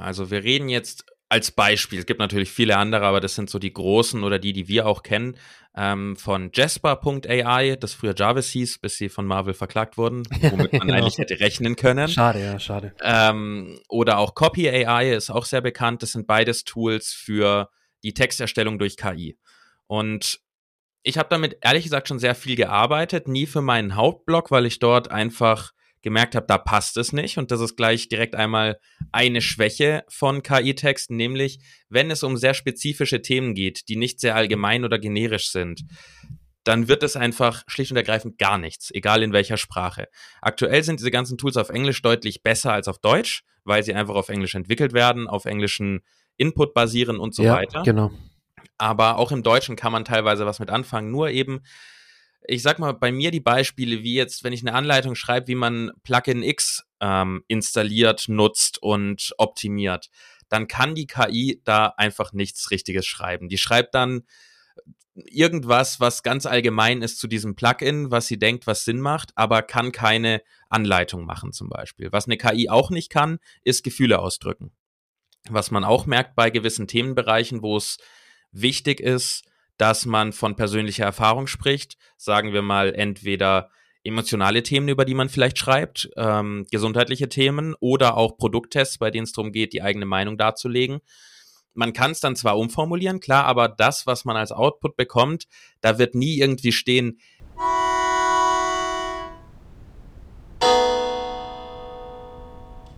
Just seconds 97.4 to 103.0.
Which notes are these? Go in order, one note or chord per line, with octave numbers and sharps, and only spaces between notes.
E4 F#4 B5
A3 B3 D#4 G#4 B4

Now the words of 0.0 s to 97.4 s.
Also wir reden jetzt als Beispiel, es gibt natürlich viele andere, aber das sind so die großen oder die, die wir auch kennen, ähm, von Jasper.ai, das früher Jarvis hieß, bis sie von Marvel verklagt wurden, womit man genau. eigentlich hätte rechnen können. Schade, ja, schade. Ähm, oder auch Copy AI ist auch sehr bekannt. Das sind beides Tools für die Texterstellung durch KI. Und ich habe damit ehrlich gesagt schon sehr viel gearbeitet, nie für meinen Hauptblog, weil ich dort einfach gemerkt habe, da passt es nicht. Und das ist gleich direkt einmal eine Schwäche von KI-Texten, nämlich wenn es um sehr spezifische Themen geht, die nicht sehr allgemein oder generisch sind, dann wird es einfach schlicht und ergreifend gar nichts, egal in welcher Sprache. Aktuell sind diese ganzen Tools auf Englisch deutlich besser als auf Deutsch, weil sie einfach auf Englisch entwickelt werden, auf englischen Input basieren und so ja, weiter. Genau. Aber auch im Deutschen kann man teilweise was mit anfangen. Nur eben, ich sag mal, bei mir die Beispiele, wie jetzt, wenn ich eine Anleitung schreibe, wie man Plugin X ähm, installiert, nutzt und optimiert, dann kann die KI da einfach nichts Richtiges schreiben. Die schreibt dann irgendwas, was ganz allgemein ist zu diesem Plugin, was sie denkt, was Sinn macht, aber kann keine Anleitung machen zum Beispiel. Was eine KI auch nicht kann, ist Gefühle ausdrücken. Was man auch merkt bei gewissen Themenbereichen, wo es wichtig ist, dass man von persönlicher Erfahrung spricht, sagen wir mal entweder emotionale Themen, über die man vielleicht schreibt, ähm, gesundheitliche Themen oder auch Produkttests, bei denen es darum geht, die eigene Meinung darzulegen. Man kann es dann zwar umformulieren, klar, aber das, was man als Output bekommt, da wird nie irgendwie stehen,